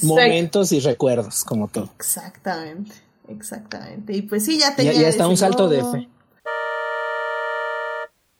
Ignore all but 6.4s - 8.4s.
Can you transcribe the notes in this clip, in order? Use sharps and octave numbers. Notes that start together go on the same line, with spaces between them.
A#4 D5 D#5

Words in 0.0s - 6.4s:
Momentos y recuerdos, como todo. Exactamente, exactamente. Y pues sí, ya tenía y hasta un ese salto de fe.